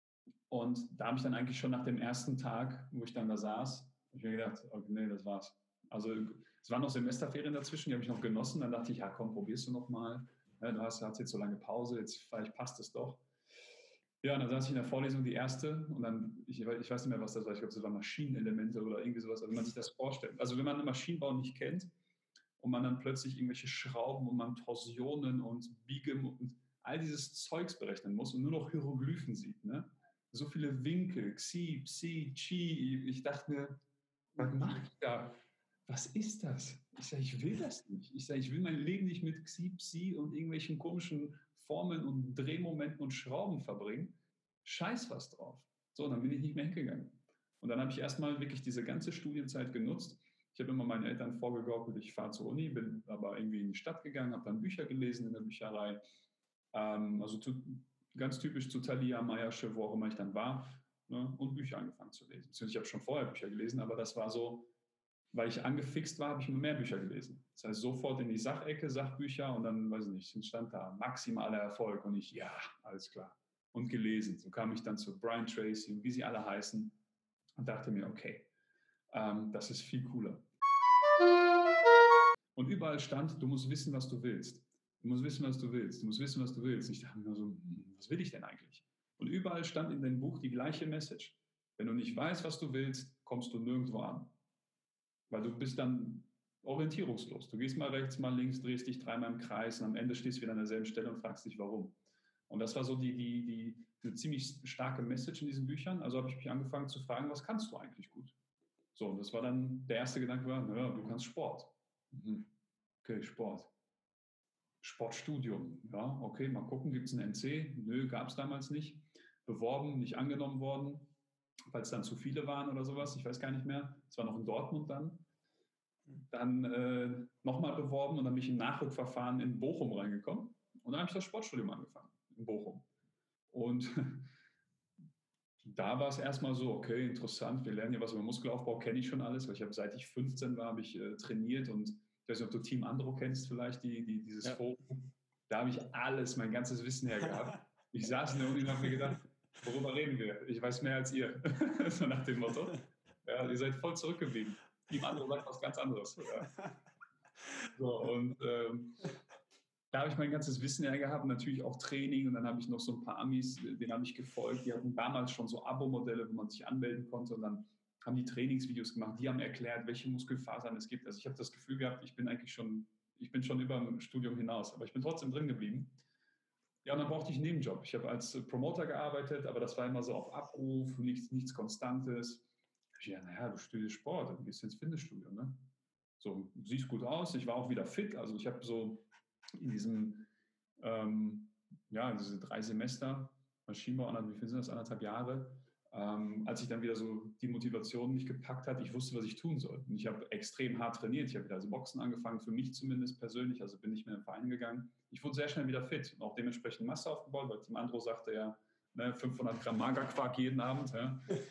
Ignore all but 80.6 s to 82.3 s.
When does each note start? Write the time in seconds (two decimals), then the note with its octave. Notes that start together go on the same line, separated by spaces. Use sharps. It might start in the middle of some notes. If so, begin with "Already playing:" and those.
80.62 C#6
80.81 B5
81.02 D5
81.19 F4
81.64 E5
81.84 A#4
82.10 C#6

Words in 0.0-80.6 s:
Und da habe ich dann eigentlich schon nach dem ersten Tag, wo ich dann da saß, ich mir gedacht, okay, nee, das war's. Also es waren noch Semesterferien dazwischen, die habe ich noch genossen. Dann dachte ich, ja komm, probierst du noch mal. Ja, du hast, hast jetzt so lange Pause, jetzt vielleicht passt es doch. Ja, und dann saß ich in der Vorlesung die erste und dann, ich, ich weiß nicht mehr, was das war, ich glaube, das waren Maschinenelemente oder irgendwie sowas, also wenn man sich das vorstellt. Also wenn man Maschinenbau nicht kennt und man dann plötzlich irgendwelche Schrauben und man Torsionen und Biegen und all dieses Zeugs berechnen muss und nur noch Hieroglyphen sieht, ne? So viele Winkel, Xi, Psi, Chi, ich dachte mir, was mache ich da? was ist das? Ich sage, ich will das nicht. Ich sage, ich will mein Leben nicht mit Xi, Psi und irgendwelchen komischen Formeln und Drehmomenten und Schrauben verbringen. Scheiß was drauf. So, dann bin ich nicht mehr hingegangen. Und dann habe ich erstmal wirklich diese ganze Studienzeit genutzt. Ich habe immer meinen Eltern vorgegaukelt, ich fahre zur Uni, bin aber irgendwie in die Stadt gegangen, habe dann Bücher gelesen in der Bücherei. Ähm, also zu, ganz typisch zu Thalia, Meiersche, wo auch immer ich dann war. Ne, und Bücher angefangen zu lesen. Ich habe schon vorher Bücher gelesen, aber das war so, weil ich angefixt war, habe ich immer mehr Bücher gelesen. Das heißt, sofort in die Sachecke, Sachbücher und dann, weiß ich nicht, stand da maximaler Erfolg und ich, ja, alles klar. Und gelesen. So kam ich dann zu Brian Tracy und wie sie alle heißen und dachte mir, okay, ähm, das ist viel cooler.